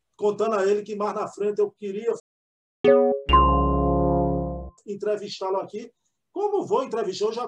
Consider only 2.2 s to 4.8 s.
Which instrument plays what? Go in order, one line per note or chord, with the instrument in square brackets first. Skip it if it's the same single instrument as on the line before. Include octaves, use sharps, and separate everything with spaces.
[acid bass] B3 [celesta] G#4 C#5
[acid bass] C2 [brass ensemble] C#3 F3 [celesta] C6 F7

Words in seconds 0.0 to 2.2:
contando a ele que mais na frente eu queria